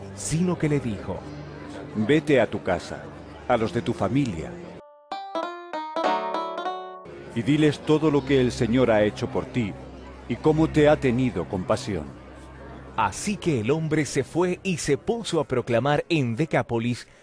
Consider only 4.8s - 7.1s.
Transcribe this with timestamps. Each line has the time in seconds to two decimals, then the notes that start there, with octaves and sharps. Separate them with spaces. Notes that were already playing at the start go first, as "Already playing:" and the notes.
Already playing: D4
5.12 G4
5.35 E4
5.43 F4
5.73 D#4
5.96 E4
6.04 F#3 A3 D4 D#4
6.34 E4
6.58 F4
6.65 F#4